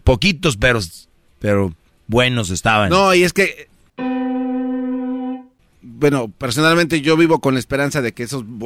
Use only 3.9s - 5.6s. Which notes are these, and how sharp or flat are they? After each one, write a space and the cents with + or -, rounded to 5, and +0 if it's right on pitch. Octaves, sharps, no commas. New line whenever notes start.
C4 -30 B4 +0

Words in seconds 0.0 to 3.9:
Poquitos, pero, pero buenos estaban. No, y es que,